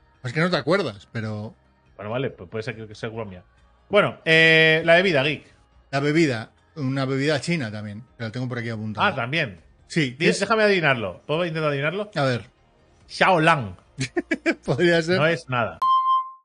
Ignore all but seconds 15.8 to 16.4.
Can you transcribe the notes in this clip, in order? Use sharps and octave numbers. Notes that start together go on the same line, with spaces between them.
C6